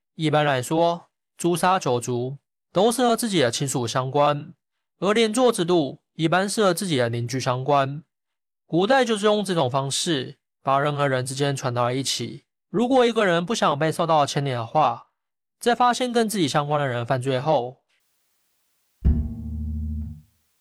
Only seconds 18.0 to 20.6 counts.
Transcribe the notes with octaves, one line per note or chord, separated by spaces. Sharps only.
D#2 A2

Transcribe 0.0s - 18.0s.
一般来说，诛杀九族都是和自己的亲属相关，而连坐制度一般是和自己的邻居相关。古代就是用这种方式把人和人之间传到了一起。如果一个人不想被受到牵连的话，在发现跟自己相关的人犯罪后，